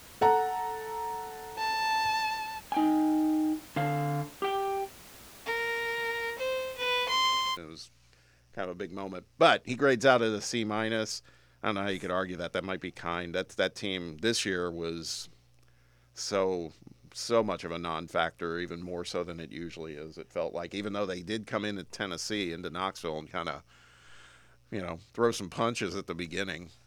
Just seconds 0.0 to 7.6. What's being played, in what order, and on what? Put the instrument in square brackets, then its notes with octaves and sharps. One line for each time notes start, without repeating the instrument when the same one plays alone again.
[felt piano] A4 F#5 A#5
[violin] A5
[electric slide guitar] D#4 G5 G#5
D3 F5
G4 G5
[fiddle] A#4
C5
B4
C6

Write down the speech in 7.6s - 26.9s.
It was kind of a big moment. But he grades out at a C minus. I don't know how you could argue that. That might be kind. That that team this year was so so much of a non-factor, even more so than it usually is. It felt like, even though they did come into Tennessee into Knoxville and kind of, you know, throw some punches at the beginning.